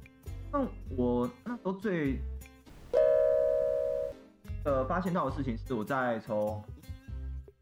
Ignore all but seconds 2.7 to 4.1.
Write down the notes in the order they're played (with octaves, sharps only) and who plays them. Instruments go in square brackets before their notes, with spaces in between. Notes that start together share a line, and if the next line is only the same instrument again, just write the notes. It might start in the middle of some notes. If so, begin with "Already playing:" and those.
[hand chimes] B4 C#5 D#5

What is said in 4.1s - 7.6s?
呃发现到的事情是我在从